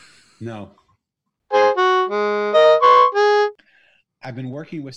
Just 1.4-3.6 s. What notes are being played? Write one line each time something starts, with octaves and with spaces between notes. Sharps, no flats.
G#4 C5 G#5
F#4
G#3
A#4 D#5
B4 C6 C#6
G#4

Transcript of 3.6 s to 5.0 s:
I've been working with